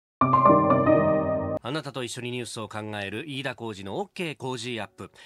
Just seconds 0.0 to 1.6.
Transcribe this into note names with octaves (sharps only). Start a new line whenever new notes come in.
C3 D6
C6
D#3 G3 D5 D6
C3 D5 D6
D#4 D#5
D#3 G3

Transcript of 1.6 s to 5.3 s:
あなたと一緒にニュースを考える飯田浩二の OK 工事アップ。